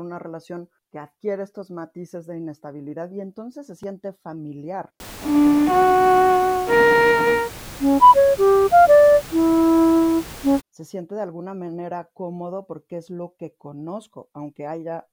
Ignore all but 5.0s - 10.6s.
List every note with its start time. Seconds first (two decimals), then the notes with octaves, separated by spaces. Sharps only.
5.24 D4
5.72 F#4
6.70 A#4
7.81 C#4
8.01 B5
8.15 C#5
8.38 G4
8.72 F5
8.88 D5
9.32 E4
10.44 C#4